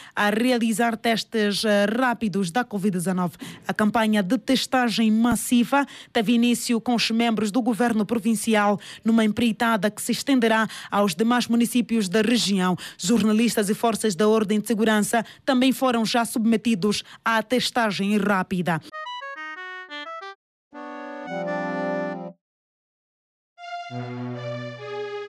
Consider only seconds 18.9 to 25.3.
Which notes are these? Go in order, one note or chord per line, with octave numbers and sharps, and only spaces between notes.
D#5
B5
C#5
D#4
F#4
D4
E5
G4
B3 D4 C#5
F3 G3 C4 F#5
D4 D5
F5
B2
D5
G#4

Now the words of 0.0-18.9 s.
a realizar testes rápidos da Covid-19. A campanha de testagem massiva teve início com os membros do governo provincial numa empreitada que se estenderá aos demais municípios da região. Jornalistas e forças da ordem de segurança também foram já submetidos à testagem rápida.